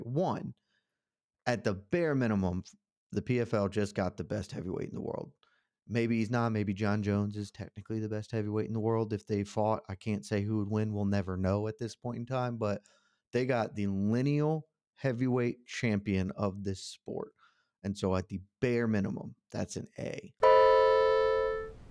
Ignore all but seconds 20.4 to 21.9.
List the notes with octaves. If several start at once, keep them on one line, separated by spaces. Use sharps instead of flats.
A4 C5 D#5 B5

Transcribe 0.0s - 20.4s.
One, at the bare minimum, the PFL just got the best heavyweight in the world. Maybe he's not. Maybe Jon Jones is technically the best heavyweight in the world. If they fought, I can't say who would win. We'll never know at this point in time. But they got the lineal heavyweight champion of this sport. And so at the bare minimum, that's an A.